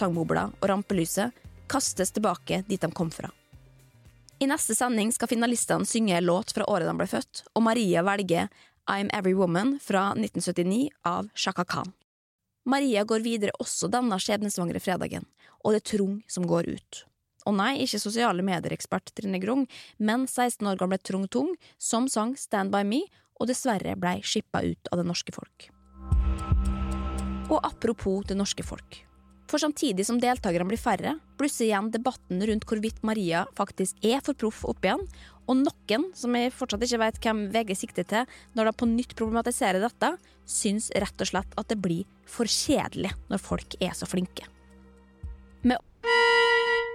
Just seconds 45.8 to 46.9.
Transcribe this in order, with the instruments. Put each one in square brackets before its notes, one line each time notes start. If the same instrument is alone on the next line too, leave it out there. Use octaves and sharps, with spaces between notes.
[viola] A#4 B5